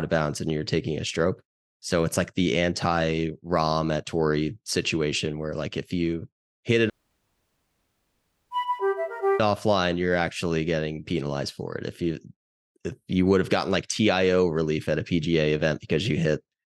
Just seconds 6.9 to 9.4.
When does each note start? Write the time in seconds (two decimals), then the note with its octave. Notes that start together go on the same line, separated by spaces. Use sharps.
8.52 B5
8.68 B5
8.80 G4
8.97 E5
9.09 A#4
9.21 G4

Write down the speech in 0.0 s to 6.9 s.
of bounds and you're taking a stroke. So it's like the anti Rahm at Torrey situation where like if you hit it